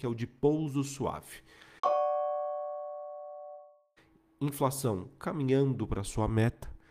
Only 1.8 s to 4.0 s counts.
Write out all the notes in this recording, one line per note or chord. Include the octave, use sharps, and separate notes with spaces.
D5 F#5 C#6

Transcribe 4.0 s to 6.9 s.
Inflação caminhando para sua meta,